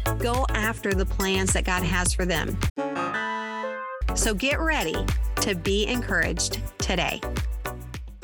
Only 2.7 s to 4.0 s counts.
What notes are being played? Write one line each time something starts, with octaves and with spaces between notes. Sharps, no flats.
D3 C#4
G#1 F3 D#6
A3 B5 F#6 G6 A6
C5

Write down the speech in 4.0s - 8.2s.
So get ready to be encouraged today.